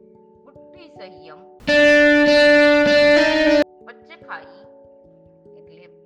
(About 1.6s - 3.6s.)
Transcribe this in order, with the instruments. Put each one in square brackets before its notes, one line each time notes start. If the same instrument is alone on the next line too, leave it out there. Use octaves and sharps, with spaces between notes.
[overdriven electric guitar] D4
D4
D4
D#4
D4